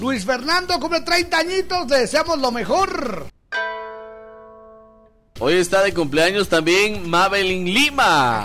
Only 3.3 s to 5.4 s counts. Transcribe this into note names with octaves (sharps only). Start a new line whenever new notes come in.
A3 B4 G6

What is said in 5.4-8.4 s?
Hoy está de cumpleaños también Mabelin Lima.